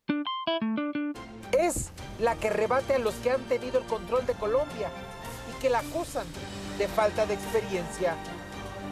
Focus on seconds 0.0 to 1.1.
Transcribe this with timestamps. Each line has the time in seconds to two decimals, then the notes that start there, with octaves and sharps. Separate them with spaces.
0.10 D4
0.27 C6
0.47 E4
0.62 A3
0.77 D4
0.95 D4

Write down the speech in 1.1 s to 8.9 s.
Es la que rebate a los que han tenido el control de Colombia y que la acusan de falta de experiencia.